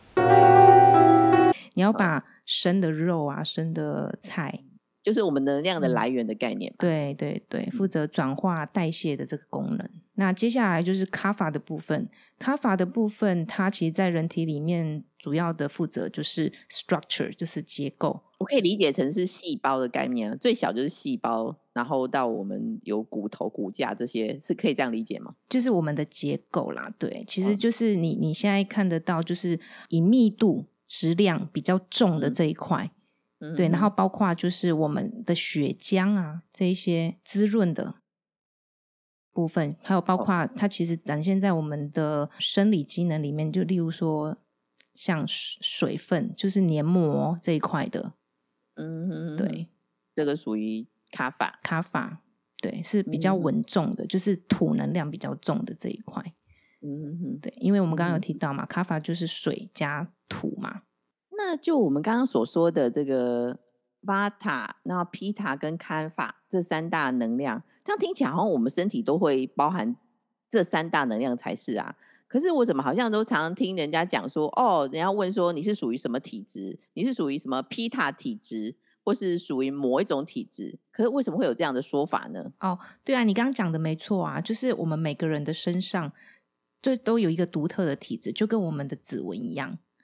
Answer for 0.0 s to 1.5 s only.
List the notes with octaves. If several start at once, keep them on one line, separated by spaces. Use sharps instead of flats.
A#2 A#3 C#4 F#4
G4
F#4
G4
F#4
E4
F#4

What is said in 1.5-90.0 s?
你要把生的肉啊、生的菜，就是我们能量的嗯来源的概念嘛。对对对，负责转化代谢的这个功能。那接下来就是卡法的部分，卡法的部分，它其实在人体里面主要的负责就是 structure，就是结构。我可以理解成是细胞的概念，最小就是细胞，然后到我们有骨头、骨架这些，是可以这样理解吗？就是我们的结构啦，对，其实就是你你现在看得到，就是以密度、质量比较重的这一块，对，然后包括就是我们的血浆啊，这一些滋润的。部分还有包括它其实展现在我们的生理机能里面，就例如说像水分，就是黏膜这一块的，嗯，对，这个属于卡法，卡法，对，是比较稳重的，就是土能量比较重的这一块，嗯嗯，对，因为我们刚刚有提到嘛，卡法就是水加土嘛，那就我们刚刚所说的这个。瓦塔、那皮塔跟堪法这三大能量，这样听起来好像我们身体都会包含这三大能量才是啊。可是我怎么好像都常常听人家讲说，哦，人家问说你是属于什么体质？你是属于什么皮塔体质，或是属于某一种体质？可是为什么会有这样的说法呢？哦，对啊，你刚刚讲的没错啊，就是我们每个人的身上就都有一个独特的体质，就跟我们的指纹一样。